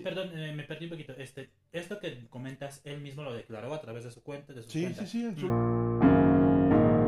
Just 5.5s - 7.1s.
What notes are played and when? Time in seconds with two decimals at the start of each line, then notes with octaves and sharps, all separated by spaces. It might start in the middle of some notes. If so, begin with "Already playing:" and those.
Already playing: A#1 A#2 A#3
6.01 G#1 F#2 C#3 A#3
6.71 A#1 G#2 D#3 A#3 D#4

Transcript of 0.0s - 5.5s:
Perdón, eh, me perdí un poquito. Este, esto que comentas, él mismo lo declaró a través de su cuenta, de sus Sí, sí, sí, en su Mm.